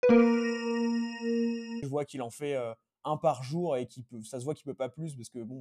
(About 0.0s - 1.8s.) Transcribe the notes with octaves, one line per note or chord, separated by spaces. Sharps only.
B4
A#3 A#4